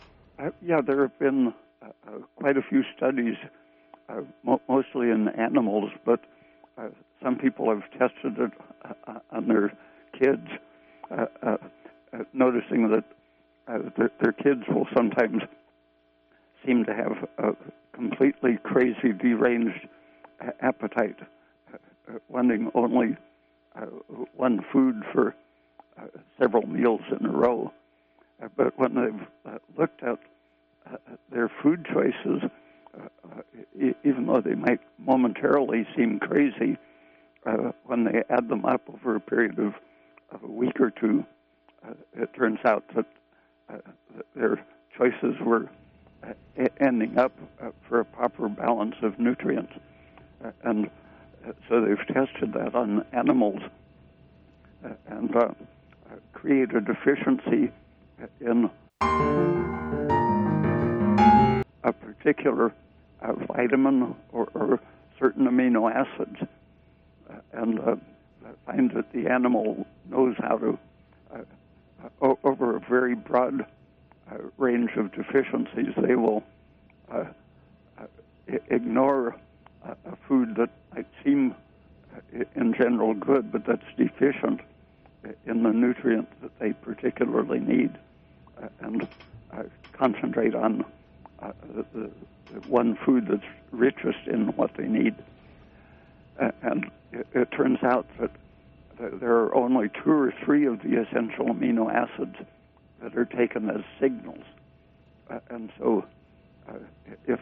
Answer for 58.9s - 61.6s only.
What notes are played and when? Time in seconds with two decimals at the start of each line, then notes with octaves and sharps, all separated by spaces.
59.01 D#2 C6
59.20 D3
59.37 F3
59.55 D#2
59.73 D#2
59.92 D3
60.09 A#1 A#5
60.28 G#2
60.46 D#3
60.64 A#1
60.82 A#1
61.00 G#2
61.18 D2 G#5
61.36 C3